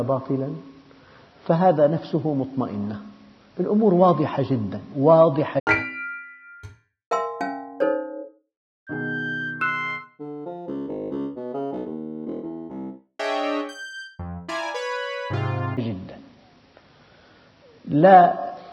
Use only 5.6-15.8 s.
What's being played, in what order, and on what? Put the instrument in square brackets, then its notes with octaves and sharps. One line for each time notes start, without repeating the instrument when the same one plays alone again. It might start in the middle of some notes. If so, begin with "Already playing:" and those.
[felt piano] F6 B6 D7
[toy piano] A#4 E5 F5 G#5 C6 E6
C#4 F5 G#5
D#4 A4 C5 C#5
[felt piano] B2 D#3 G#4 [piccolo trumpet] G6
[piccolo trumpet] C6 [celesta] E6 F#6 E7
[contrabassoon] D3
F3
C#2
G#1
C#2
B2
C#3
B1
D#2
E1
E2
C2
[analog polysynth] D4 G#4 C#5 D#5 E5 G5
G6
F2
E4 F4 D5 G#5 A#5
B4 C#5 B5
G#2 C3 F4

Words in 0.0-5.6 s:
باطلا فهذا نفسه مطمئنة. الأمور واضحة جدا واضحة